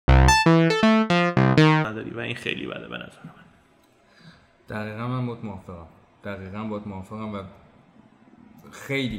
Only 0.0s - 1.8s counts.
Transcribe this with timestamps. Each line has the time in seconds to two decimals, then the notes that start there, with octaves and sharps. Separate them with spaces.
0.08 C2
0.28 A5
0.46 E3
0.70 A4
0.83 A3
1.10 F3
1.37 C2
1.57 D#3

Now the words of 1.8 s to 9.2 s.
نداری و این خیلی بده به نظر من. دقیقا من باید موافقم. دقیقا باید موافقم و خیلی